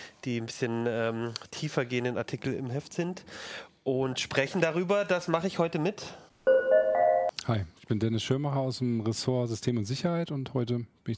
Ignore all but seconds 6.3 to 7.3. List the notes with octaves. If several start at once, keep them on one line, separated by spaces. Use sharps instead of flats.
C5
D#5
F5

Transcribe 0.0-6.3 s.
die ein bisschen ähm, tiefer gehenden Artikel im Heft sind und sprechen darüber. Das mache ich heute mit.